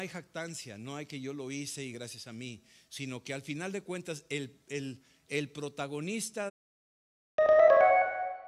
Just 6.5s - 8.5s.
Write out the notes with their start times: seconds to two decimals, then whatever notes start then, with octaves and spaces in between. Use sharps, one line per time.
7.38 D#5
7.49 D#5
7.60 E5
7.70 C#5
7.81 F#5